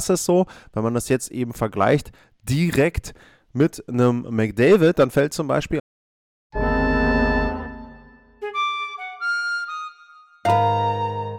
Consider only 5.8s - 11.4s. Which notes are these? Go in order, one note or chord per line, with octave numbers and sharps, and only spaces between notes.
G1 D#2 G#3 B3 C4 A5
G#4
D6
F#5
F6
D#6
G#2 D#3 B4 F5 A#5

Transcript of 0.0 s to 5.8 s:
ist es so, wenn man das jetzt eben vergleicht, direkt mit einem McDavid, dann fällt zum Beispiel